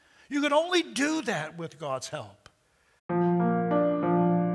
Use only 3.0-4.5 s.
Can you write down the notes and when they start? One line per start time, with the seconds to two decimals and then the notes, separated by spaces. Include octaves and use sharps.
3.09 F3
3.40 A#3
3.71 D4
4.03 F3